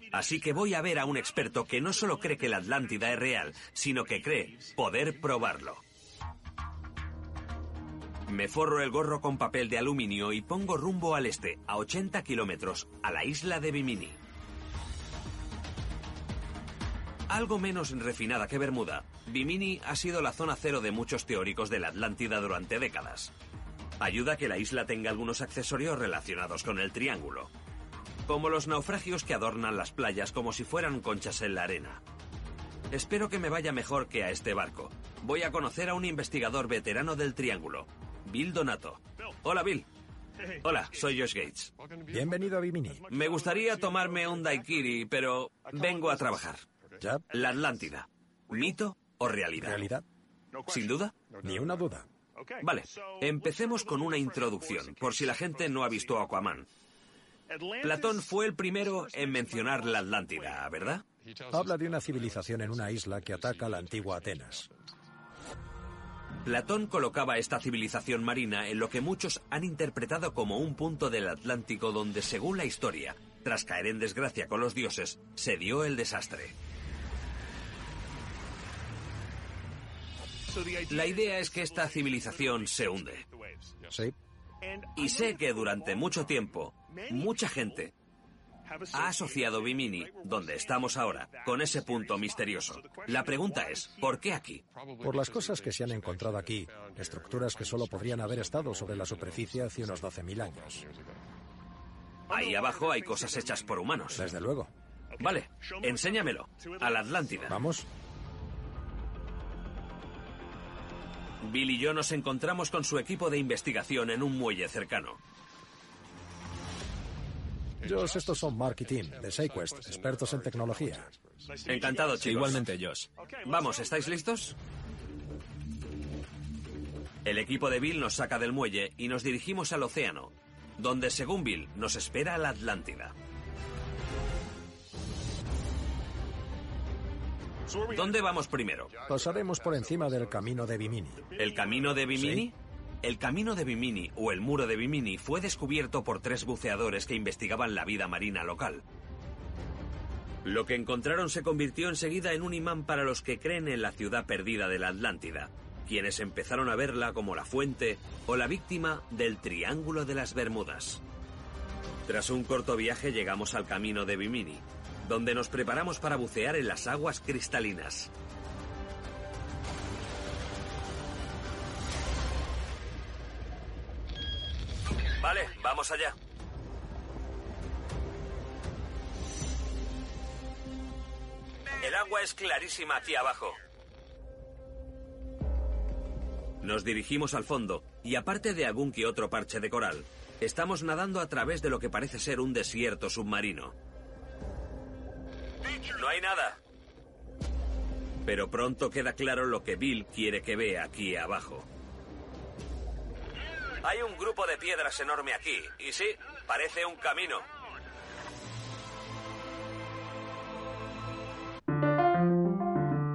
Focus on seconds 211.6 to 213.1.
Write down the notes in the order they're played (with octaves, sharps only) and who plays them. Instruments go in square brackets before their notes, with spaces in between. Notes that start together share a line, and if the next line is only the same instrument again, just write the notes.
[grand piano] D3
D4
F4
F3
F3
G3
F4
D3
D3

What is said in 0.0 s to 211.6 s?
Así que voy a ver a un experto que no solo cree que la Atlántida es real, sino que cree poder probarlo. Me forro el gorro con papel de aluminio y pongo rumbo al este, a 80 kilómetros, a la isla de Bimini. Algo menos refinada que Bermuda, Bimini ha sido la zona cero de muchos teóricos de la Atlántida durante décadas. Ayuda que la isla tenga algunos accesorios relacionados con el triángulo, como los naufragios que adornan las playas como si fueran conchas en la arena. Espero que me vaya mejor que a este barco. Voy a conocer a un investigador veterano del triángulo, Bill Donato. Hola, Bill. Hola, soy Josh Gates. Bienvenido a Bimini. Me gustaría tomarme un daiquiri, pero vengo a trabajar. La Atlántida. ¿Mito o realidad? ¿Realidad? ¿Sin duda? Ni una duda. Vale, empecemos con una introducción, por si la gente no ha visto Aquaman. Platón fue el primero en mencionar la Atlántida, ¿verdad? Habla de una civilización en una isla que ataca a la antigua Atenas. Platón colocaba esta civilización marina en lo que muchos han interpretado como un punto del Atlántico donde, según la historia, tras caer en desgracia con los dioses, se dio el desastre. La idea es que esta civilización se hunde. Sí. Y sé que durante mucho tiempo, mucha gente ha asociado Bimini, donde estamos ahora, con ese punto misterioso. La pregunta es, ¿por qué aquí? Por las cosas que se han encontrado aquí, estructuras que solo podrían haber estado sobre la superficie hace unos 12.000 años. Ahí abajo hay cosas hechas por humanos. Desde luego. Vale, enséñamelo. A la Atlántida. Vamos. Bill y yo nos encontramos con su equipo de investigación en un muelle cercano. Josh, estos son Mark y Tim, de SafeQuest, expertos en tecnología. Encantado, chicos. Igualmente, Josh. Vamos, ¿estáis listos? El equipo de Bill nos saca del muelle y nos dirigimos al océano, donde, según Bill, nos espera la Atlántida. ¿Dónde vamos primero? Pasaremos por encima del camino de Bimini. ¿El camino de Bimini? El camino de Bimini o el muro de Bimini fue descubierto por tres buceadores que investigaban la vida marina local. Lo que encontraron se convirtió enseguida en un imán para los que creen en la ciudad perdida de la Atlántida, quienes empezaron a verla como la fuente o la víctima del Triángulo de las Bermudas. Tras un corto viaje llegamos al camino de Bimini, donde nos preparamos para bucear en las aguas cristalinas. Vale, vamos allá. El agua es clarísima aquí abajo. Nos dirigimos al fondo y aparte de algún que otro parche de coral, estamos nadando a través de lo que parece ser un desierto submarino. No hay nada. Pero pronto queda claro lo que Bill quiere que vea aquí abajo. Hay un grupo de piedras enorme aquí, y sí, parece un camino.